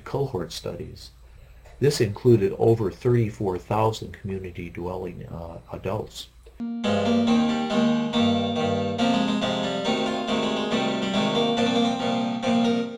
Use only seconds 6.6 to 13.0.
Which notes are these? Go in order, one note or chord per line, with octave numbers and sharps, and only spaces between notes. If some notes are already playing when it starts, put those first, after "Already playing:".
Already playing: A#3
G2 F3 G#3
A#3
D#2 D#3 C4
G3
D#2 D#3 G#3
G2 D#3 A#3
G2 D#3
F2 C3 F3 A#3
G#3
G#3
F2 C3 F3 G#3
G3
D2 C3 D#3 D#4
F4
D2 C3 D#3 G#3
G#3
G#3
D2 C3 D#3 G3
G3
D2 C3 D#3 G#3
A#3
C2 A#2 F3 D4
C4
A#3
C4
C2 A#2 F3
C2 A#2 F3 C4
A#4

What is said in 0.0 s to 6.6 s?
cohort studies. This included over 34,000 community dwelling uh, adults.